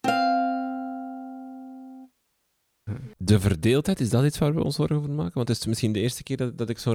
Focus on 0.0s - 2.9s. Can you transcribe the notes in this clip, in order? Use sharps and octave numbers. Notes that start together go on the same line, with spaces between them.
C4 F5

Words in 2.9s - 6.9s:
De verdeeldheid, is dat iets waar we ons zorgen over maken? Want het is misschien de eerste keer dat, dat ik zo'n